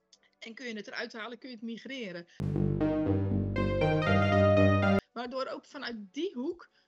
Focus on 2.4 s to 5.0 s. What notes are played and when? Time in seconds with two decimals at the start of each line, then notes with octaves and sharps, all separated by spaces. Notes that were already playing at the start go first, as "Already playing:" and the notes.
Already playing: G1
2.55 G1
2.80 D#3
3.06 G2
3.30 G1
3.56 G1 C5
3.81 D#3 G5
4.02 D#5
4.06 G2 F5
4.22 F5
4.32 G2 D#5
4.57 G2 D#5
4.82 G3 F5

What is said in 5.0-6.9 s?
Waardoor ook vanuit die hoek